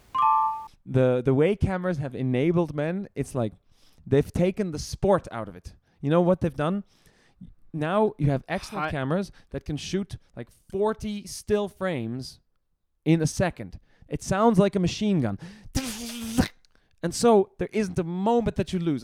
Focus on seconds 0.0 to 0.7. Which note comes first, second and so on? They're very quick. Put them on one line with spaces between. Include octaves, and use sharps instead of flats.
C6 D6 A5